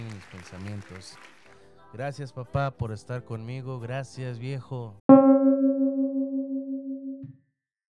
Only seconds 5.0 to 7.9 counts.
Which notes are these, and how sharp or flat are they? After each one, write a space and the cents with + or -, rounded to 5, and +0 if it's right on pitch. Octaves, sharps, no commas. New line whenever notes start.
C4 +45 C#5 +0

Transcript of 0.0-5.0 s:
y mis pensamientos. Gracias, papá, por estar conmigo. Gracias, viejo.